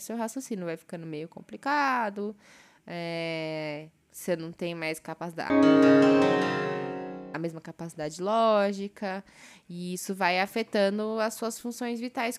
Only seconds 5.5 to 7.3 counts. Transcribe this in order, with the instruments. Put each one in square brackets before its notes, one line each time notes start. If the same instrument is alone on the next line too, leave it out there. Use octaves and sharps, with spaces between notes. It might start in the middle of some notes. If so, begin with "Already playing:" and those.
Already playing: [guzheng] G#2 G#3 C4 D#4 [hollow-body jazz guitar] C#4
[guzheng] D#3
C#3
C4
F#3
C#3